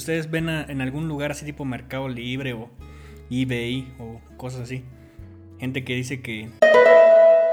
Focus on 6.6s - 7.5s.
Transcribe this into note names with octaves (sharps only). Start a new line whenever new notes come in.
D#5
B4
E5